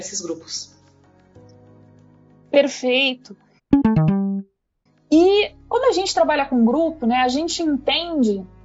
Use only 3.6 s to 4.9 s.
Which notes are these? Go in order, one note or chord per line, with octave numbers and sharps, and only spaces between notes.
C#4
A3
D#3
G3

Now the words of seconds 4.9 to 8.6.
E quando a gente trabalha com grupo, né, a gente entende